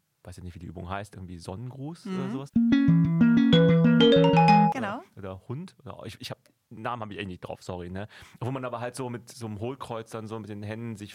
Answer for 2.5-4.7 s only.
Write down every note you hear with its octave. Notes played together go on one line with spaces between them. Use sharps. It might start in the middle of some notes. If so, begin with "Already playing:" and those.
A#3
C#4
E3
E3
A#3
C#4
E3 B4
E3
A#3
C#4 A#4
C#5
E3
A#5
E3 G#5
G#3 G#5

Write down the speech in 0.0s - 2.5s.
weiß ja nicht, wie die Übung heißt, irgendwie Sonnengruß oder sowas?